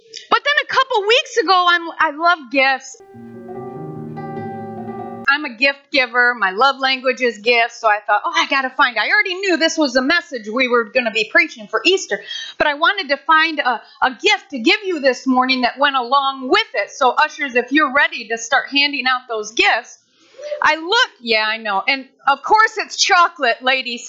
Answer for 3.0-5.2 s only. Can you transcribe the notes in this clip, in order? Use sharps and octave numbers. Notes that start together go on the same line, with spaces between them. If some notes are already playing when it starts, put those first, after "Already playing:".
Already playing: G4
A#2
F#3
F#4
C3 G4
D#3
A#2
F#3 G4
A2 G4
F#3
A#2 F#4
G4
F#3 F#4